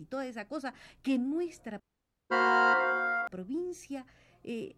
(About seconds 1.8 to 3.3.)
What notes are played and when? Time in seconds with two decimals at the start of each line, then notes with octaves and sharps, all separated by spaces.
2.31 A#3 F#4 C5 B5 F6
2.79 F5